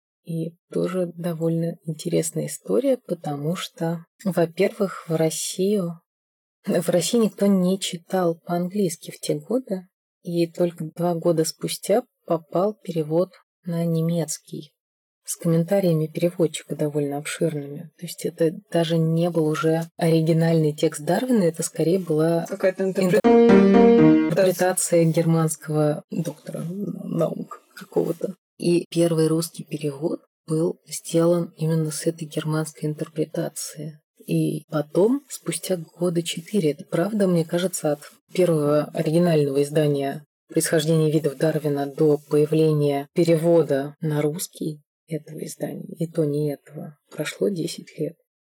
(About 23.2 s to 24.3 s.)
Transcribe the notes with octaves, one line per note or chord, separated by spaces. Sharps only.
A#3
G3
A#3
D#3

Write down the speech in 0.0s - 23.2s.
И тоже довольно интересная история, потому что, во-первых, в Россию в России никто не читал по-английски в те годы, и только два года спустя попал перевод на немецкий с комментариями переводчика довольно обширными. То есть это даже не был уже оригинальный текст Дарвина, это скорее была Какая-то интерпретация.